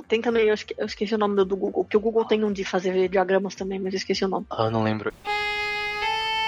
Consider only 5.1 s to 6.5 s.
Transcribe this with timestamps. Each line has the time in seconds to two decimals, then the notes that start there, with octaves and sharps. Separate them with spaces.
5.26 G#4
6.02 A4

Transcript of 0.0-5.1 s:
Tem também, eu, esque eu esqueci o nome do, do Google, que o Google tem um de fazer diagramas também, mas eu esqueci o nome. Ah, não lembro.